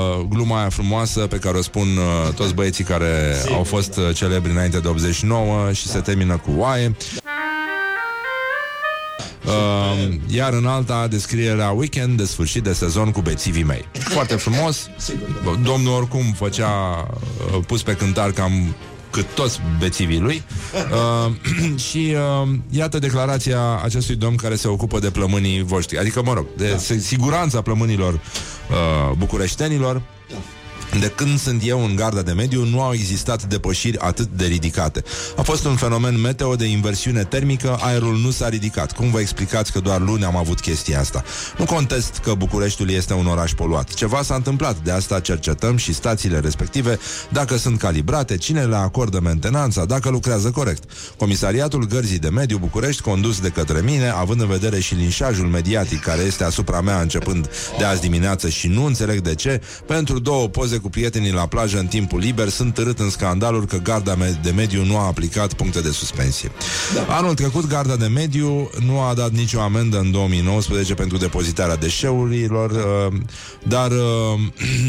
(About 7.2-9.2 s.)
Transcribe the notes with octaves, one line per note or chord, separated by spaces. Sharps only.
D4
D#4
G4
A#4
C5
D5
D#5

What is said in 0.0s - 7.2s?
gluma aia frumoasă pe care o spun uh, toți băieții care au fost uh, celebri înainte de 89 și se termină cu oaie.